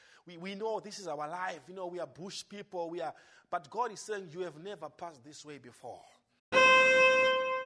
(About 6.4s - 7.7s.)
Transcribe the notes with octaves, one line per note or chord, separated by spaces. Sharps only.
C5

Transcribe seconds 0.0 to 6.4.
We, we know this is our life. You know, we are bush people. We are, but God is saying, you have never passed this way before